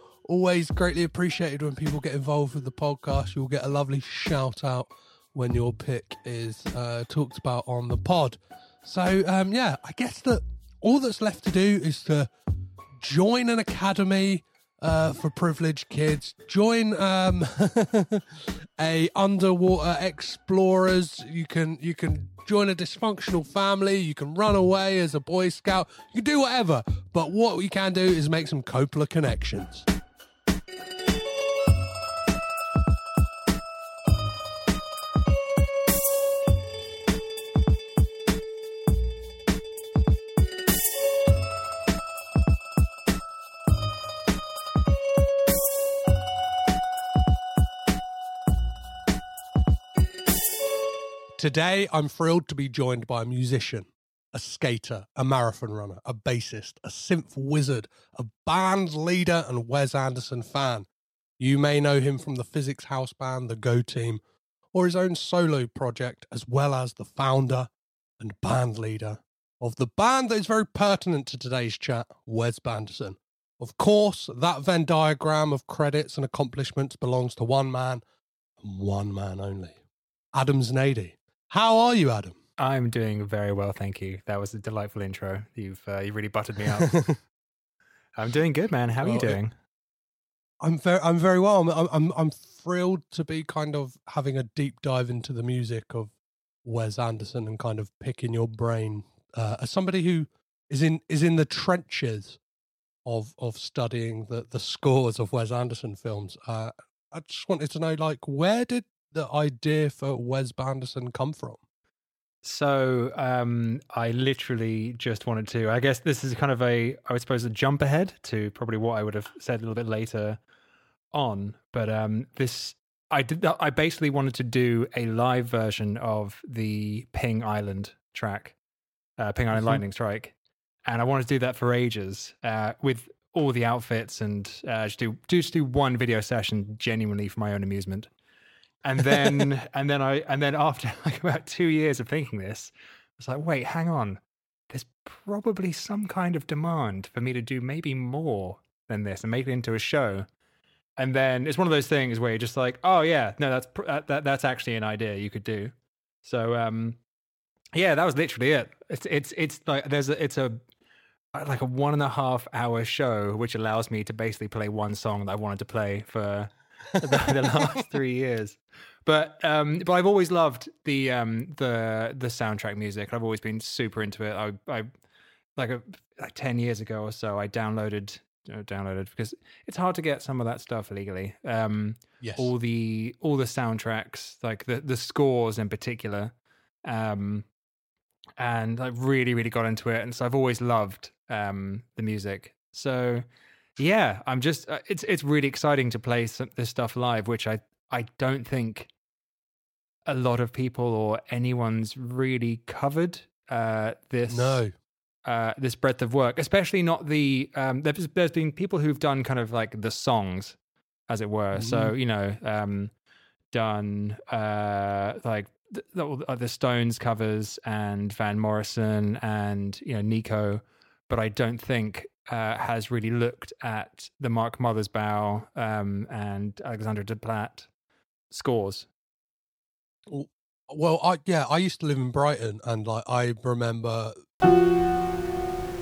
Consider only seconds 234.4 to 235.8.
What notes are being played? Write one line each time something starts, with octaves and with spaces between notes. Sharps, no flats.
F3 F#4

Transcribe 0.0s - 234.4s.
always greatly appreciated when people get involved with the podcast. You'll get a lovely shout out when your pick is uh, talked about on the pod. So um, yeah, I guess that all that's left to do is to join an academy uh, for privileged kids. Join um, a underwater explorers. You can you can join a dysfunctional family. You can run away as a boy scout. You can do whatever. But what we can do is make some Coppola connections. Today, I'm thrilled to be joined by a musician, a skater, a marathon runner, a bassist, a synth wizard, a band leader, and Wes Anderson fan. You may know him from the Physics House band, the Go Team, or his own solo project, as well as the founder and band leader of the band that is very pertinent to today's chat, Wes Anderson. Of course, that Venn diagram of credits and accomplishments belongs to one man and one man only. Adam Znady. How are you, Adam? I'm doing very well, thank you. That was a delightful intro. You've uh, you really buttered me up. I'm doing good, man. How are you doing? I'm very I'm very well. I'm, I'm I'm thrilled to be kind of having a deep dive into the music of Wes Anderson and kind of picking your brain uh, as somebody who is in is in the trenches of of studying the the scores of Wes Anderson films. Uh, I just wanted to know, like, where did the idea for Wes Banderson come from? So um, I literally just wanted to. I guess this is kind of a, I suppose, a jump ahead to probably what I would have said a little bit later on. But um, this I did. that- I basically wanted to do a live version of the Ping Island track, uh, Ping Island Mhm. Lightning Strike, and I wanted to do that for ages uh, with all the outfits and uh, just do just do one video session genuinely for my own amusement. And then and then I and then after like about two years of thinking this, I was like, wait, hang on. There's probably some kind of demand for me to do maybe more than this and make it into a show. And then it's one of those things where you're just like, oh yeah, no, that's that that's actually an idea you could do. So um, yeah, that was literally it. It's it's it's like there's a it's a like a one and a half hour show which allows me to basically play one song that I wanted to play for the, the last three years. But um, but I've always loved the um the the soundtrack music. I've always been super into it. I I like a like ten years ago or so. I downloaded uh, downloaded because it's hard to get some of that stuff legally. Um, Yes. all the all the soundtracks, like the the scores in particular, um, and I really really got into it, and so I've always loved um the music. So yeah, I'm just uh, it's it's really exciting to play some, this stuff live, which I I don't think a lot of people or anyone's really covered uh this no. uh, this breadth of work, especially not the. Um, there's, there's been people who've done kind of like the songs, as it were. So you know, um, done uh, like the, the, the Stones covers and Van Morrison and you know Nico, but I don't think uh, has really looked at the Mark Mothersbaugh um, and Alexander Desplat scores. Well, I yeah, I used to live in Brighton, and like I remember